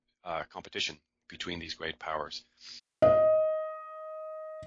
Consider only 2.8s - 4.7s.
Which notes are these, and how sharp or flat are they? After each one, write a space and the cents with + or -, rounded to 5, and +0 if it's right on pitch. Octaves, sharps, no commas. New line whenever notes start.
D#5 +10